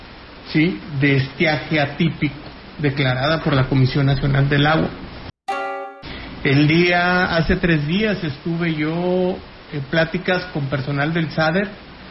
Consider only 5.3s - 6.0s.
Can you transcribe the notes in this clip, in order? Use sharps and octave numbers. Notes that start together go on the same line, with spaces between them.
C#4 E4 G4